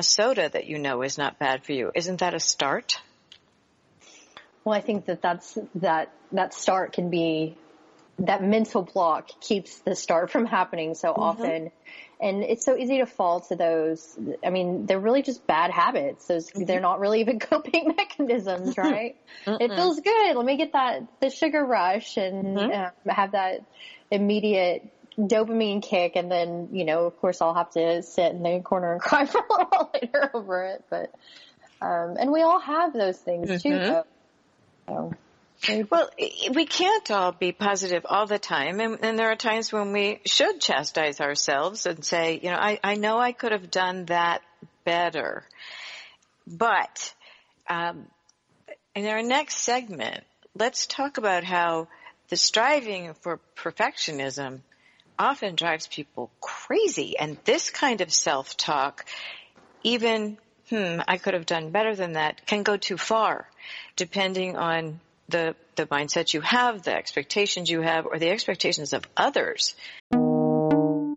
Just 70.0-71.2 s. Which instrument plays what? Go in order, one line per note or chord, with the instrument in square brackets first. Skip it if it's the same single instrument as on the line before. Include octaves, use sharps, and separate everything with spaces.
[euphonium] D#3 [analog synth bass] B3
[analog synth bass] D4